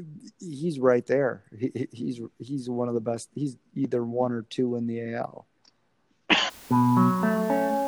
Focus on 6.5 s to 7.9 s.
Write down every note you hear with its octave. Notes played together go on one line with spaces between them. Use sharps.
B2
F#3
A3
C#4